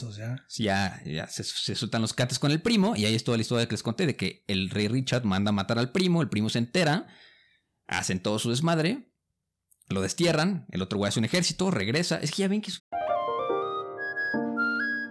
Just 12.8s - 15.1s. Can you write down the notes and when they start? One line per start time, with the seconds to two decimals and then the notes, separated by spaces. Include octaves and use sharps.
12.92 F5 G5
13.01 D#5
13.08 D5 F5 D6
13.16 C6
13.28 A#4
13.39 C5 D6
13.49 G4 A#4
13.62 D#6
13.99 G#6
14.16 G#6
14.34 A#3 D4
14.57 F6
14.80 G#6